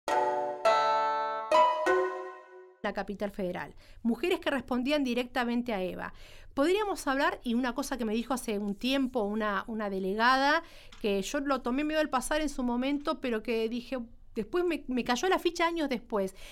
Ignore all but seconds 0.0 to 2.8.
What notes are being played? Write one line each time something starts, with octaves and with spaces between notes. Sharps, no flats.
B2 D3
D3 A3 E5
D#5 B5
F#4 C5